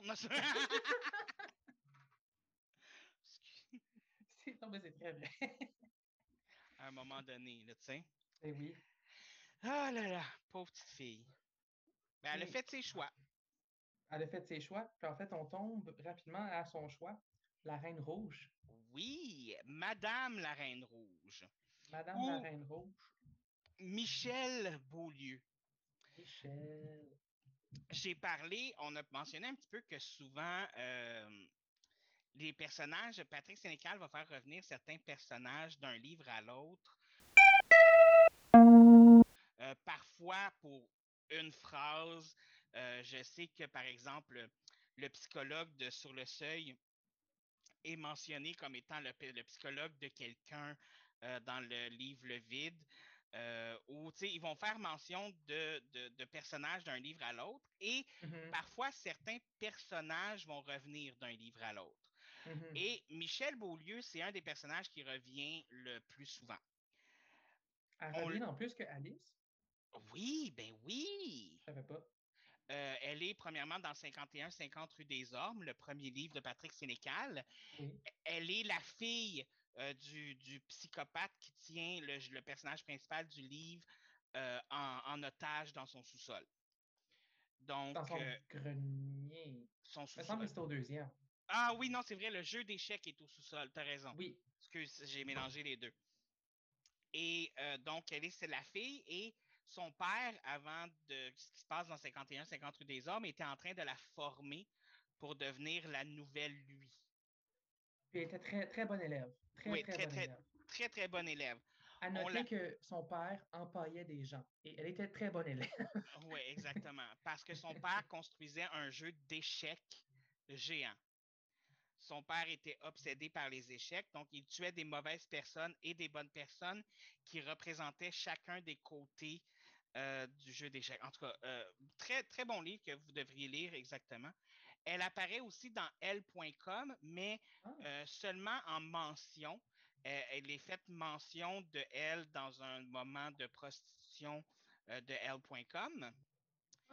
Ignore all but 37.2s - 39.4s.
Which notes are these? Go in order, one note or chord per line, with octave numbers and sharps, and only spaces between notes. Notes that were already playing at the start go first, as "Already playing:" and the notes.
G5
E5
A#3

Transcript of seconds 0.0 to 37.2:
Non, c'est très bien. à un moment donné, là, tu sais. Eh oui. Ah là là, pauvre petite fille. Mais elle a fait ses choix. Elle a fait ses choix. Puis en fait, on tombe rapidement à son choix, la Reine Rouge. Oui, Madame la Reine Rouge. Madame la Reine Rouge. Michel Beaulieu. Michel. J'ai parlé, on a mentionné un petit peu que souvent, euh, les personnages, Patrick Sénécal va faire revenir certains personnages d'un livre à l'autre,